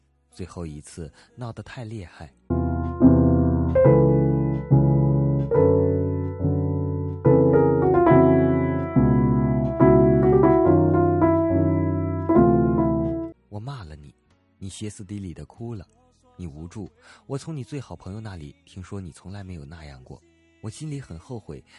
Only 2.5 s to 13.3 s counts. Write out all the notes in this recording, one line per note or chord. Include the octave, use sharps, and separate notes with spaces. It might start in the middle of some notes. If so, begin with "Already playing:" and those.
Already playing: E2 C3 E3 F4
E2 C3 E3
C5
C#2 C#3 E3 A4 B4
C#2 C#3 E3
A#4
F#2 D3 A4 B4
F#2 D3
F2 C#3 E3 A4 B4
G#4 A#4
F#4
F4
F2 C#3 E3 E4 F#4
C#2 B2
C#2 B2 E4 F#4
F#4
G4
E4 F#4
F#2 D#3 F4
F4
E4
F#2 D#3
E4
D2 C3 E3 F4
E4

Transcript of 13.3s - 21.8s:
我骂了你，你歇斯底里的哭了，你无助。我从你最好朋友那里听说你从来没有那样过，我心里很后悔，